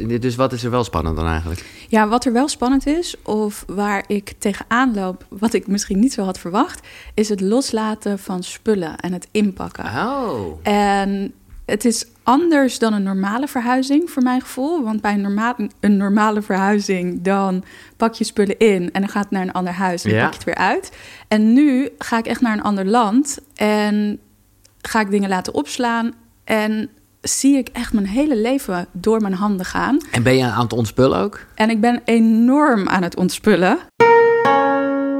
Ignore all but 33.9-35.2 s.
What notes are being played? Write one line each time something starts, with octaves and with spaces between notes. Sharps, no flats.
A#4
C#4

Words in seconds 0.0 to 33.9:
dus wat is er wel spannend dan eigenlijk? Ja, wat er wel spannend is, of waar ik tegenaan loop, wat ik misschien niet zo had verwacht, is het loslaten van spullen en het inpakken. Oh. En het is anders dan een normale verhuizing, voor mijn gevoel. Want bij een, norma een normale verhuizing, dan pak je spullen in en dan gaat het naar een ander huis en dan Ja. pak je het weer uit. En nu ga ik echt naar een ander land en ga ik dingen laten opslaan. En zie ik echt mijn hele leven door mijn handen gaan. En ben je aan het ontspullen ook? En ik ben enorm aan het ontspullen.